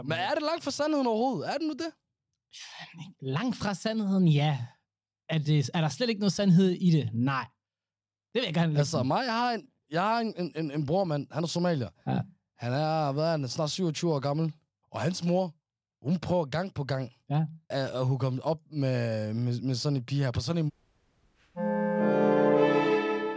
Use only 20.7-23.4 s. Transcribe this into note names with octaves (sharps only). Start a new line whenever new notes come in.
F3 G#3
D3 F4 G4
E4 A4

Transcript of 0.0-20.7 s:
Men er det langt fra sandheden overhovedet? Er det nu det? Langt fra sandheden, ja. Er, det, er der slet ikke noget sandhed i det? Nej. Det vil jeg gerne Altså mig, jeg har en, jeg har en, en, en, en bror, mand. Han er somalier. Ja. Han er, hvad er han, snart 27 år gammel. Og hans mor, hun prøver gang på gang Ja. at, at hun kommer op med, med, med sådan en pige her, på sådan en